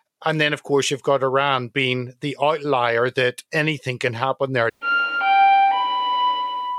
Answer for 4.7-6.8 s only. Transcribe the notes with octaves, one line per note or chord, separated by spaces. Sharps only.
F6
G5
B5